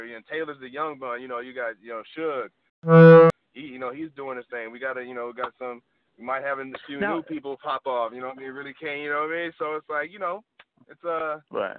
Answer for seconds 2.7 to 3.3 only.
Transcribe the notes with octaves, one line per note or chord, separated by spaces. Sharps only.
E3